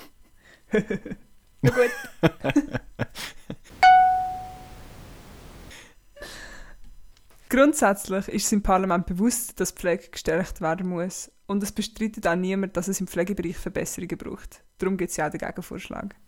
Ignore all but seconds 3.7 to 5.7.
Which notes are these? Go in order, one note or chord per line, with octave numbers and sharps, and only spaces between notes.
F#5 F#6